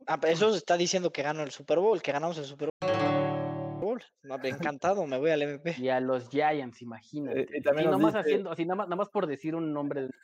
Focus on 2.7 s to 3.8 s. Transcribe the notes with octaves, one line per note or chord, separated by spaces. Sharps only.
F#3
A2
F#3
D3
F#3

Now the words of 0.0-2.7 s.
Ah, pero eso se está diciendo que ganó el Super Bowl, que ganamos el Super